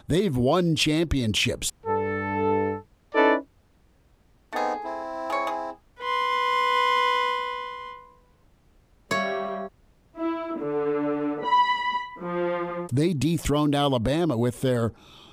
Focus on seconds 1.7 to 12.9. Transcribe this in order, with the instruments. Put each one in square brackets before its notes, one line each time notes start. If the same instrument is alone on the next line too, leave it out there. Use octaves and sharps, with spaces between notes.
[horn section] G2 A4
C#4 D#4 E4 A4 B4 D5
[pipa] A3 G#4 [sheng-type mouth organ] B3 C4 D#4
[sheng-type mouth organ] C4 E4
[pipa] G#4 C#5
G#4
[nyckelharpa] B4 C6
[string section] G3 [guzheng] C#5 [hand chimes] E5 F5
[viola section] E4
D3
B5
F3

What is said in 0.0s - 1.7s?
They've won championships.